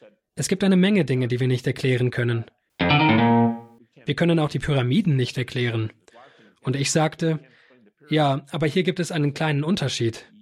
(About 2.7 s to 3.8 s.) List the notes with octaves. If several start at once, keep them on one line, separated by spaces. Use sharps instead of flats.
F2
D3
D#3
A2
A#2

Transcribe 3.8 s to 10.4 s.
Wir können auch die Pyramiden nicht erklären. Und ich sagte, ja, aber hier gibt es einen kleinen Unterschied.